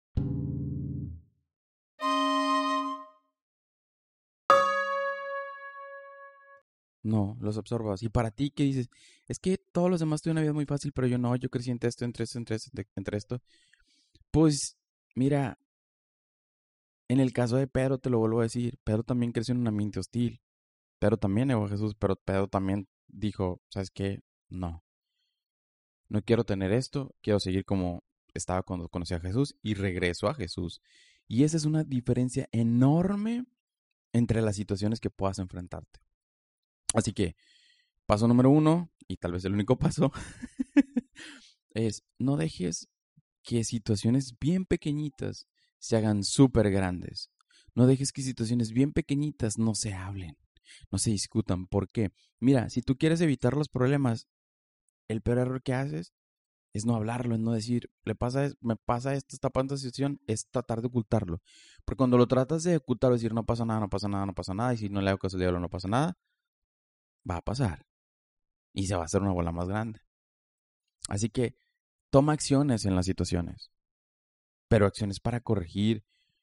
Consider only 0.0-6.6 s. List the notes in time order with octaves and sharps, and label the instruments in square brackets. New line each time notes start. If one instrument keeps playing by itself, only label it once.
[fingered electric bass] E2 G2 A#2 C#3
[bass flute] C#4 [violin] D#5 [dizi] C6
[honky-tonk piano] C#5 [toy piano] D#6